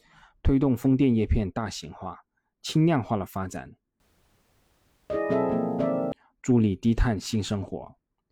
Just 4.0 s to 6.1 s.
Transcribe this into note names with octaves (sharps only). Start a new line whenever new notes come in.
E4 G#4 D5 D#5
B2 F#3 C4 G#4 A4 E5
F3 A#3
D#3 C4 A#4 D5 E5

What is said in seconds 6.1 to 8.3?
助力低碳新生活。